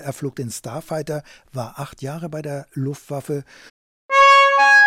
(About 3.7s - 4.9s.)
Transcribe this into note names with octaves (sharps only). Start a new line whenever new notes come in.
C#5
G#5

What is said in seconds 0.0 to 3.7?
Er flog den Starfighter, war acht Jahre bei der Luftwaffe